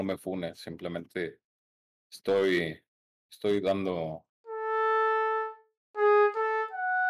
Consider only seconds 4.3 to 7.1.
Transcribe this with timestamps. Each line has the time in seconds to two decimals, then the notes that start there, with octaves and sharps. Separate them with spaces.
4.47 A4
5.97 G#4
6.35 A4
6.72 F#5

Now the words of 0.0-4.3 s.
me fune. Simplemente estoy, estoy dando,